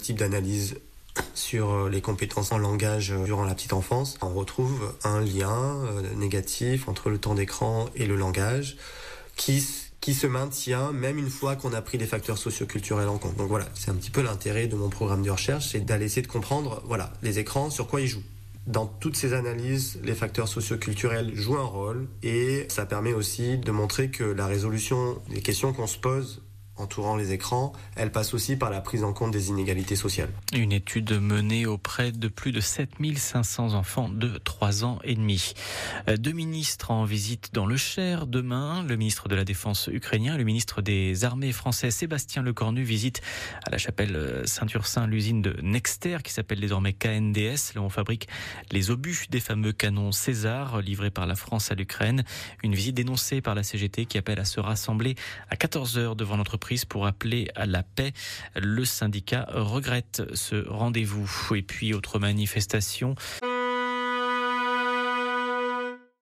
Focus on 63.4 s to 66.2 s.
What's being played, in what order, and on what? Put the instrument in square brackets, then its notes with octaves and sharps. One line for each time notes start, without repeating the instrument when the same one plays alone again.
[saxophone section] B3 B4